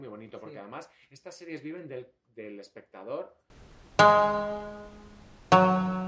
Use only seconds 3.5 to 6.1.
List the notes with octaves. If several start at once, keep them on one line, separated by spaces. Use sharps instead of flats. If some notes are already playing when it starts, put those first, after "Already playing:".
G#3
F#3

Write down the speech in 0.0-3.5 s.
muy bonito. Porque Sí. además estas series viven del, del espectador